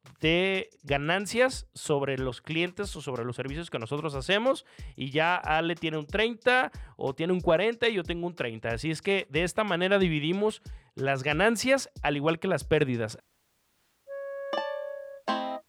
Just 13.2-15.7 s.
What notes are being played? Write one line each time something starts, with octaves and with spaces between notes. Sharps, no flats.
C#5
D5 A5
A3 C4 E4 D#5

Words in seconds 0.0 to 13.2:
de ganancias sobre los clientes o sobre los servicios que nosotros hacemos y ya Ale tiene un 30 o tiene un 40 y yo tengo un 30. Así es que de esta manera dividimos las ganancias al igual que las pérdidas.